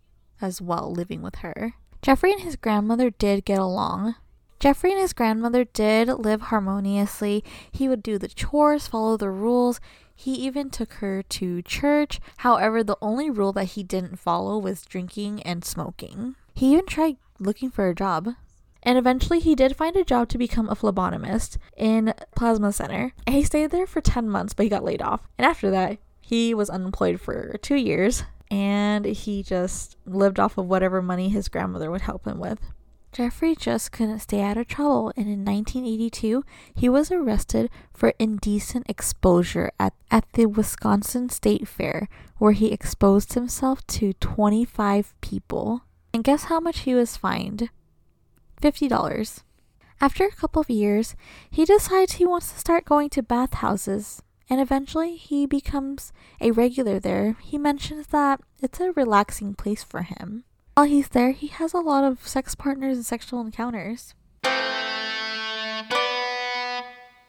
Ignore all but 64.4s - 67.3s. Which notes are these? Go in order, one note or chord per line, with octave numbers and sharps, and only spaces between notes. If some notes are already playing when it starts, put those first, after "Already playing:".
E3 F3 A3 C4
B3 B4 D5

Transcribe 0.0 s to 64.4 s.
as well living with her. Jeffrey and his grandmother did get along. Jeffrey and his grandmother did live harmoniously. He would do the chores, follow the rules. He even took her to church. However, the only rule that he didn't follow was drinking and smoking. He even tried looking for a job. And eventually, he did find a job to become a phlebotomist in Plasma Center. And he stayed there for 10 months, but he got laid off. And after that, he was unemployed for two years and he just lived off of whatever money his grandmother would help him with. Jeffrey just couldn't stay out of trouble, and in 1982, he was arrested for indecent exposure at, at the Wisconsin State Fair, where he exposed himself to 25 people. And guess how much he was fined? $50. After a couple of years, he decides he wants to start going to bathhouses, and eventually he becomes a regular there. He mentions that it's a relaxing place for him. While he's there, he has a lot of sex partners and sexual encounters.